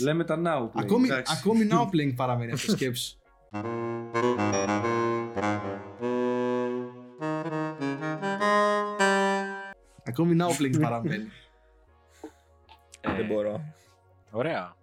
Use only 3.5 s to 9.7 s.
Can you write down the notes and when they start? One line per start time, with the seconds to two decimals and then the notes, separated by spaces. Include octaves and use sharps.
3.54 G#2
3.63 A#2
4.14 A#2
4.22 B2
4.37 G#2
4.52 G2
4.67 G#2
4.82 A#2
5.36 G2
5.41 G#2
5.61 G2
6.01 B2
7.21 D#3
7.43 E3
7.50 D#3
7.80 C#3
8.00 D#3
8.20 G3
8.40 G#3
9.00 G3